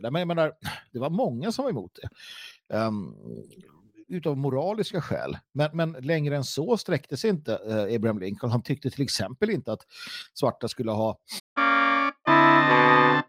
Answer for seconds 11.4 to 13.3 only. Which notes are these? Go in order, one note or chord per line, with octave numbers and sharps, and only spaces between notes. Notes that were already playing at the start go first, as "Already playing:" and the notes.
A#3 C#4 D5
D3 C4 E4 D#5 A5
B2